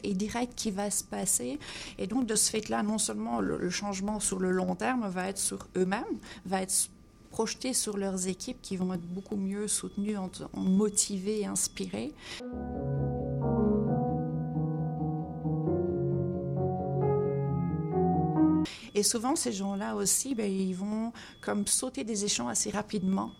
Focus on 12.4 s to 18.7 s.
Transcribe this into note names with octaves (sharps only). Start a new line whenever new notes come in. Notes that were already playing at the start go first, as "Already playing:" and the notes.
Already playing: B3
C#2
C#3
C#2 B3
C#3
C#2 A#3
G#3
C#3
A#3
D#2 B3
D#3
D#2
D#3
D#2
D#3
D#2
D#3
F#2 F4
C#3
F#2
C#3
F#2 F#4
C#3
F#4
F#2 G#4
C#3
F2
D#3
F2 F#4
D#3
F2 D#4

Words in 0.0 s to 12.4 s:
et directe qui va se passer. Et donc, de ce fait-là, non seulement le, le changement sur le long terme va être sur eux-mêmes, va être projetés sur leurs équipes qui vont être beaucoup mieux soutenues, en- en motivées et inspirées.